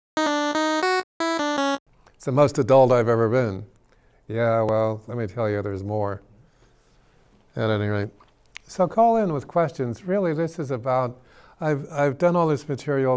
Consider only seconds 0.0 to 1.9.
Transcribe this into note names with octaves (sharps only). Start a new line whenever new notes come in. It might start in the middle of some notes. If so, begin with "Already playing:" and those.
D#4
D4
D#4
F#4
E4
D4
C#4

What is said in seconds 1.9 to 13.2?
It's the most adult I've ever been. Yeah, well, let me tell you, there's more. At any rate. So call in with questions. Really, this is about. I've, I've done all this material.